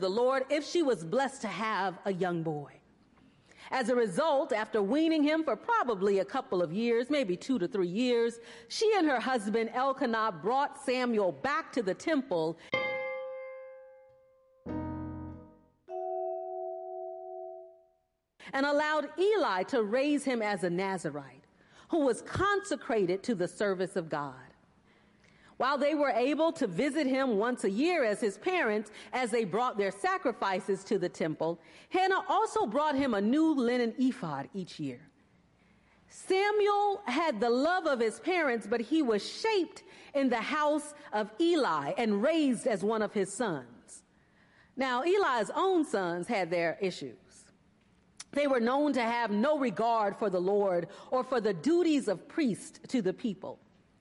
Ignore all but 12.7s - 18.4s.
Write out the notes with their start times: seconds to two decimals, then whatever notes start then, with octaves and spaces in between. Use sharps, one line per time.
12.74 C5 G#5 D6
14.66 F1 B3 D#4
15.88 F#4 E5 F#5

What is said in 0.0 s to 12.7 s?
the Lord if she was blessed to have a young boy. As a result, after weaning him for probably a couple of years, maybe two to three years, she and her husband Elkanah brought Samuel back to the temple